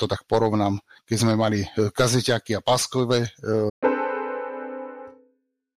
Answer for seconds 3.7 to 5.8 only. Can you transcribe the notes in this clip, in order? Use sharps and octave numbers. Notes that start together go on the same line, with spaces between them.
C4 D4 G#4 A4 B4 C5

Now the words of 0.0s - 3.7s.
to tak porovnám, keď sme mali kazeťaky a paskové